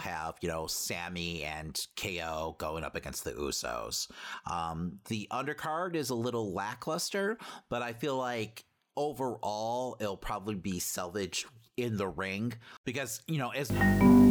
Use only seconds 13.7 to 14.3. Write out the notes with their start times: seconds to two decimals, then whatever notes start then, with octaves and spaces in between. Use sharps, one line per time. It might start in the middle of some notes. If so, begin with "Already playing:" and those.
Already playing: G1
13.81 G3
14.01 G3 B3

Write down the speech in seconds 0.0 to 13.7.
have you know Sami and KO going up against the Usos. Um, the undercard is a little lackluster, but I feel like overall it'll probably be salvaged in the ring because you know as